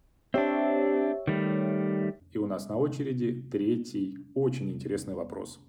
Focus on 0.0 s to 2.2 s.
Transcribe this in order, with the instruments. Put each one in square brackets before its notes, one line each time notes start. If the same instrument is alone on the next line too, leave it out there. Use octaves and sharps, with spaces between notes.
[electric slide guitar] C4 D4 [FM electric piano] G4 C#5 E5
[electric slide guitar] D#3 G3 A3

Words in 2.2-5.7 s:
И у нас на очереди третий очень интересный вопрос.